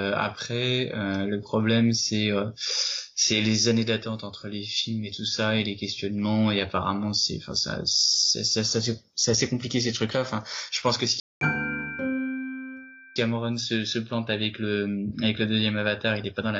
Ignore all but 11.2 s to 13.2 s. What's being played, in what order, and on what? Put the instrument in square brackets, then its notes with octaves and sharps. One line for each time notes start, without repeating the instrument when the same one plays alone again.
[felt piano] D2 B3 F6 [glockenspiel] G6 D7
[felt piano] C4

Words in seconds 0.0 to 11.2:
après, le problème c'est c'est les années d'attente entre les films et tout ça et les questionnements et apparemment c'est enfin ça c'est c'est assez compliqué ces trucs là enfin je pense que si